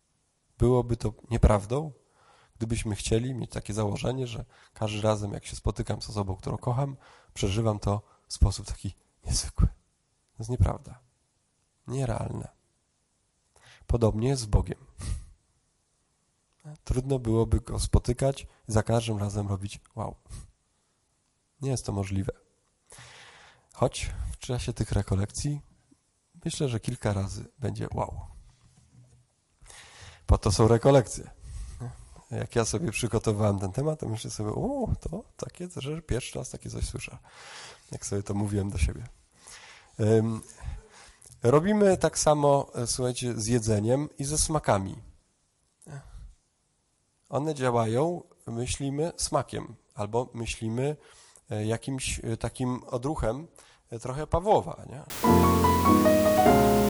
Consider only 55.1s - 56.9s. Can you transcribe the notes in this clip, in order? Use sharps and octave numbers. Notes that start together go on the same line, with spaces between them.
F1 F2 F3 A#3 B5
C#6
B5
G#2 F3 B3 D#4 C#6
D#5
D#5
F#5
C#2 B2 G#3 C#4 F5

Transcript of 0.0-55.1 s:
Byłoby to nieprawdą, gdybyśmy chcieli mieć takie założenie, że każdy razem, jak się spotykam z osobą, którą kocham, przeżywam to w sposób taki niezwykły. To jest nieprawda. Nierealne. Podobnie jest z Bogiem. Trudno byłoby go spotykać za każdym razem robić wow. Nie jest to możliwe. Choć w czasie tych rekolekcji myślę, że kilka razy będzie wow. Po to są rekolekcje. Jak ja sobie przygotowałem ten temat, to myślę sobie, o, to takie, że pierwszy raz takie coś słyszę. Jak sobie to mówiłem do siebie. Robimy tak samo, e, słuchajcie, z jedzeniem i ze smakami. One działają, myślimy, smakiem albo myślimy e, jakimś e, takim odruchem e, trochę Pawłowa, nie?